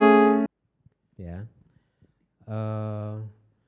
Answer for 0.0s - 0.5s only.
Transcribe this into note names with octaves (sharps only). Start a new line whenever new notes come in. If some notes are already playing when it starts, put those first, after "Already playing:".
Already playing: A3 C#4 G#4